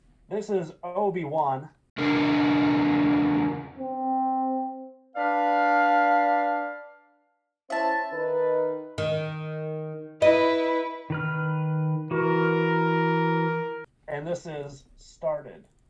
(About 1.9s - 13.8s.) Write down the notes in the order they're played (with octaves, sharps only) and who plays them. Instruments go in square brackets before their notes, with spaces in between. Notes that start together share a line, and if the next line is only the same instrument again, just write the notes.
[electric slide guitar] E2 C#3 D4 A#4
[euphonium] C4
[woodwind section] D4 B4 D5 F5
[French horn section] C#4 E4 C5 [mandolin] E5 A5
[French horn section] D#3 D#4 B4
[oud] D#3
[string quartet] E4 B4 [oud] D#5
[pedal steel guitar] D#3 B4 F6
[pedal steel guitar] E3 F#4 [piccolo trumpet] A#4